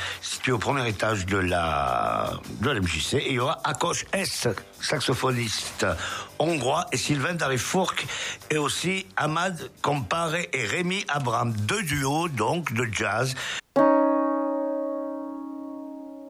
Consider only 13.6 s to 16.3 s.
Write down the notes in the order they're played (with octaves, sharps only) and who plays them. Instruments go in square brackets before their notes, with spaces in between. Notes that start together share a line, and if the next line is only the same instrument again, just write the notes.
[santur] C#4 D#4